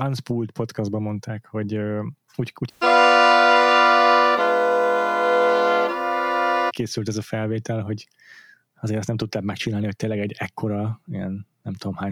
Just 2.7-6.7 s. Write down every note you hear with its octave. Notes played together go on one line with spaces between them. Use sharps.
B3 F4 B4 D5 F5
G#3 B3 D4 F4 B4
C4 F4 B4 D5 F5